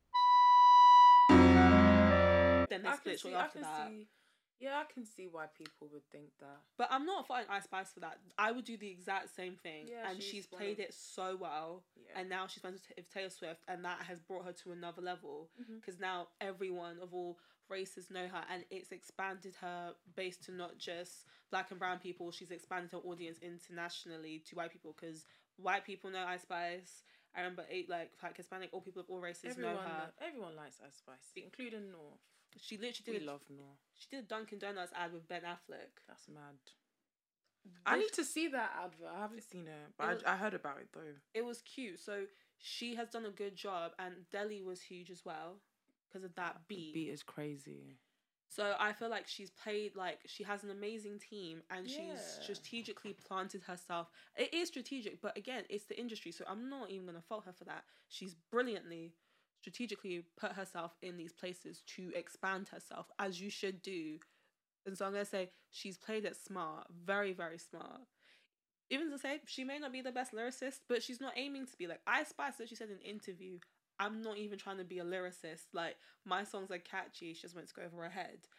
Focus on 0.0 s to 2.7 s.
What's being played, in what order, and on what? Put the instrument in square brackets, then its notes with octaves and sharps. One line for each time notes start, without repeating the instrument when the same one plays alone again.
[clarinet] B5
[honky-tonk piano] F2 F#3
[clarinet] F#5
G#3
D5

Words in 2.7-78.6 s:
then they split shortly after that. See, yeah, I can see why people would think that. But I'm not fighting Ice Spice for that. I would do the exact same thing, Yeah, and she's she's played it so well. Yeah. and now she's friends with- Taylor Swift, and that has brought her to another level mm-hmm. because now everyone of all races know her, and it's expanded her base to not just black and brown people. She's expanded her audience internationally to white people because white people know Ice Spice. I remember eight like like Hispanic, all people of all races everyone, know her. everyone likes Ice Spice, including North. She literally We did. A, love North. she did a Dunkin' Donuts ad with Ben Affleck. That's mad. I need to see that advert. I haven't seen it, but It was- I, I heard about it though. it was cute. So she has done a good job, and Deli was huge as well because of that beat. Beat is crazy. So I feel like she's played like she has an amazing team and Yeah. she's strategically planted herself. It is strategic, but again, it's the industry, so I'm not even gonna fault her for that. She's brilliantly strategically put herself in these places to expand herself, as you should do. And so I'm gonna say she's played it smart, very, very smart. Even to say she may not be the best lyricist, but she's not aiming to be like Ice Spice that she said in an interview. I'm not even trying to be a lyricist. Like my songs are catchy. She just went to go over her head.